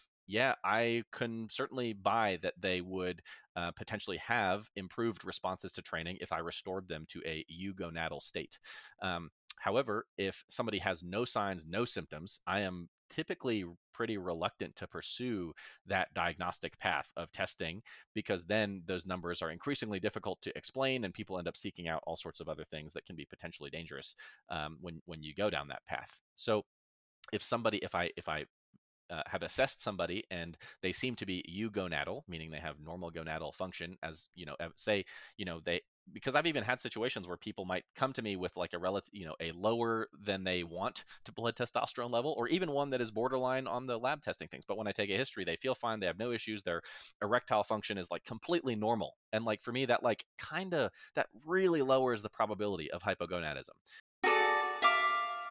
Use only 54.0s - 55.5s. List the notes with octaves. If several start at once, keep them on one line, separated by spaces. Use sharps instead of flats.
F#4 G#4 A4 D5
E5 F5 D6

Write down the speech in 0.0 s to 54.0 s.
yeah, I can certainly buy that they would uh, potentially have improved responses to training if I restored them to a eugonadal state. Um, However, if somebody has no signs, no symptoms, I am typically pretty reluctant to pursue that diagnostic path of testing because then those numbers are increasingly difficult to explain and people end up seeking out all sorts of other things that can be potentially dangerous um, when when you go down that path. So if somebody if i if i uh, have assessed somebody and they seem to be eugonadal, meaning they have normal gonadal function, as you know, say, you know, they because I've even had situations where people might come to me with like a relative, you know, a lower than they want to blood testosterone level, or even one that is borderline on the lab testing things. But when I take a history, they feel fine. They have no issues. Their erectile function is like completely normal. And like for me, that like kind of that really lowers the probability of hypogonadism.